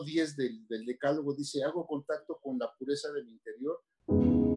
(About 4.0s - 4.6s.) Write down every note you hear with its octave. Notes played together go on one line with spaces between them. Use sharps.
E2 C#3 G#3 B3 D#4